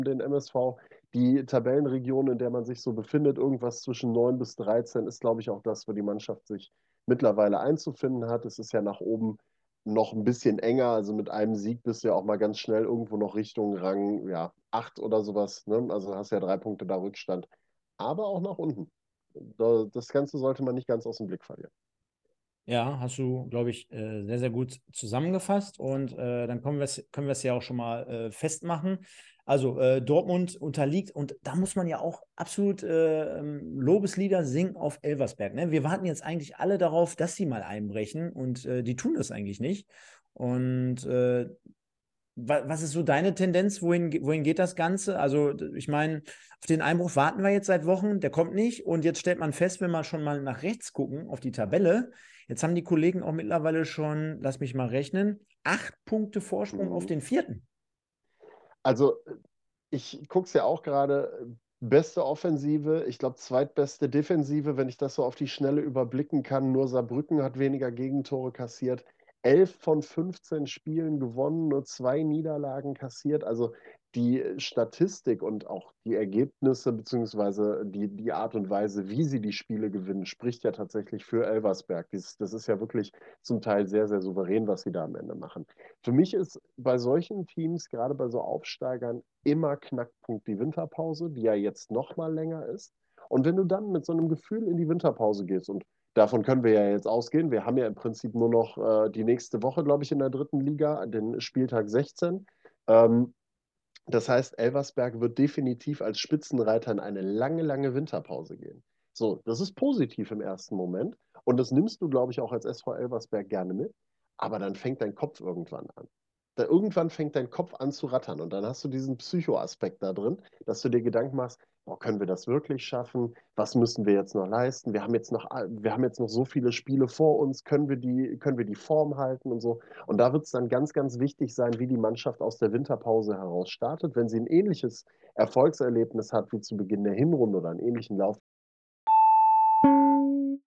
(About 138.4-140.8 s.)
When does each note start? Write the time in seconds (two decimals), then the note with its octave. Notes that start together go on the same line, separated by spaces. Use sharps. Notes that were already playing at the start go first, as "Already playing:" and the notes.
139.07 A5
139.84 C#4